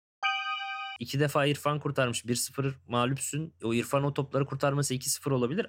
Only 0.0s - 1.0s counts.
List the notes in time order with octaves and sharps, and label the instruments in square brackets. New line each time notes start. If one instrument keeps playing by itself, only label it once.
[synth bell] G5 D#6 G6 D7 D#7 F#7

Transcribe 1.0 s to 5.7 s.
İki defa İrfan kurtarmış. 1-0 mağlupsun. O İrfan o topları kurtarması 2-0 olabilir.